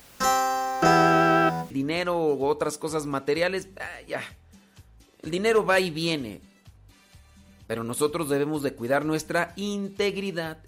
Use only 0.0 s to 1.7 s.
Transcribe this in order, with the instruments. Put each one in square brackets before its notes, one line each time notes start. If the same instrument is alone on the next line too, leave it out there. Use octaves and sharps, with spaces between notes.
[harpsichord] C4 G4
[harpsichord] E2 B3 [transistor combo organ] E4 G4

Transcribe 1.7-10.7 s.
dinero u otras cosas materiales, ah, ya, el dinero va y viene, pero nosotros debemos de cuidar nuestra integridad